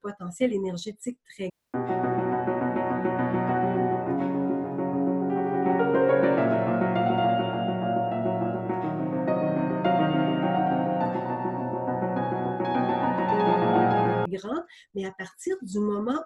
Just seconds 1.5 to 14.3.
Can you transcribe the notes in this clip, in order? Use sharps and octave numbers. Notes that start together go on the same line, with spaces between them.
B2 G4
F#3 F#4
B2 F#4
F#3 F#4
B2
F#3
B2
F#3
B2
F#3
B2
F#3
B2 F#4
F#3 G4
B2 F#4
F#3
C#3 F4
F#3
C#3
F#3
C#3
F#3
C#3
F#3
C#3 F#4
G4
F#3 F#4
G4
C#3 F#4
G4
F#3 F#4
C#3 A#4
F#3 C5
C#3 C#5
F#3 D5
A#2 E5
F#3
A#2
F#3
A#2 F5
F#3 F#5
F5
A#2
F#3
A#2
F#3
A#2
F#3
A#2 E5
F#3
A#2
F#3
F#3
D#3
C3
C3
F#3 D#5
D#3
C3
C3
F#3 F5
D#3
C3
C3
F#3 G5
D#3 F#5
C3 G5
C3
B2 A5
F#3
A#5
B2 A5
F#3
B2
F#3
B2
F#3
B2 G#5
F#3
B2
F#3 G#5
B2 G5
F#3 A5
B2 A#5
F#3 A#5
G#3 A5
G#5
F3 A5
A#2
A#2 F#5
G5
G#3 G#5
F3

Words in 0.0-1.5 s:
potentiel énergétique très